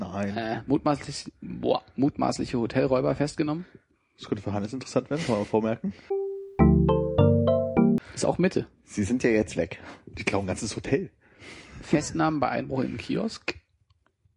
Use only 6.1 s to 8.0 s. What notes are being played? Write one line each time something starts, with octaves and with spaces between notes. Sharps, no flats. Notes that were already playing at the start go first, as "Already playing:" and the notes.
Already playing: G4
D2 D3 F3 A3 E4 G4
A4 C5
G2 D3 F3 A#3 A#4 D5
C5 E5
E3 G3 A#3 G4